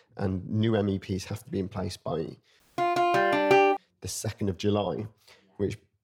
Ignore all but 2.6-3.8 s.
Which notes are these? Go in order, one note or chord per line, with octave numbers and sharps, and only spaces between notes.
F4
F4
G3
D4
G4